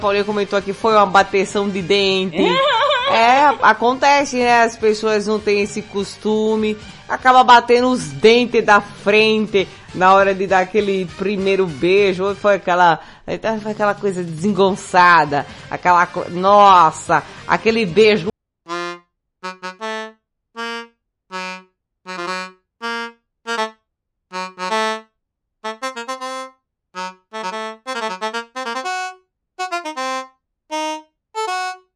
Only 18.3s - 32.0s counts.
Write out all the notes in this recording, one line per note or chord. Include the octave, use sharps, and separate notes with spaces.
F3
F#3
F#3
A3
A#3
F#3
F#3
F3
F#3
A#3
A#3
A3
F#3
F#3
A3
A3
C4
A#3
C4
C4
F#3
A3
F#3
A3
C4
A#3
A3
F#3
A3
A#3
C4
A#3
C4
F#4
F#4
F4
D#4
C4
D#4
A4
F#4